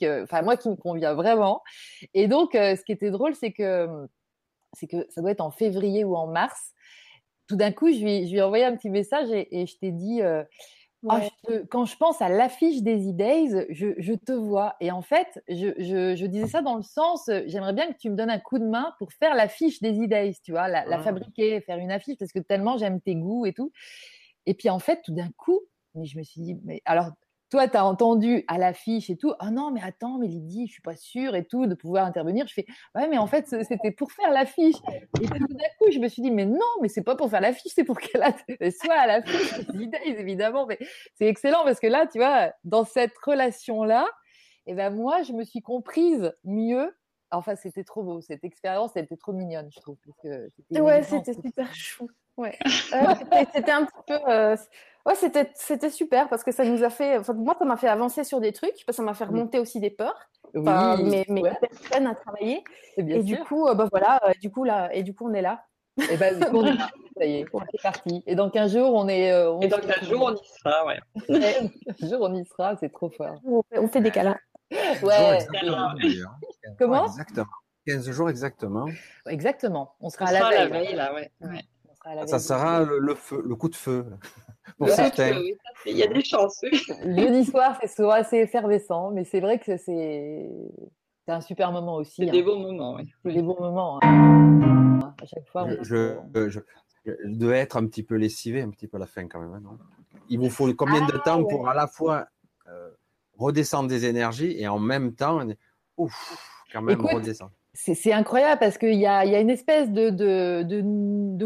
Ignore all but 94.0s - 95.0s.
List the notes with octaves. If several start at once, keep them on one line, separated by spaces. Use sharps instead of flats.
D#3 A3 D4 B4 F5 A#5
C3 D#4